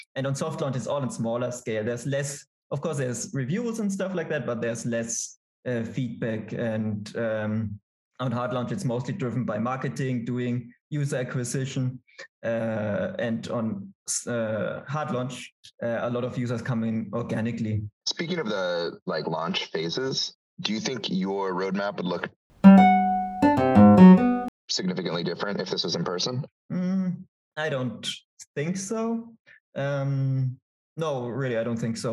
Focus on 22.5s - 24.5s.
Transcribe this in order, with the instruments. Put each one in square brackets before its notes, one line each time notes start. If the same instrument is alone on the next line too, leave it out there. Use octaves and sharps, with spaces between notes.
[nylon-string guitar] G3
F#5
D4
C3
G#2
F#3
B3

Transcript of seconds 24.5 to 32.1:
significantly different if this was in person? Mm, I don't think so. Um, no, really, I don't think so.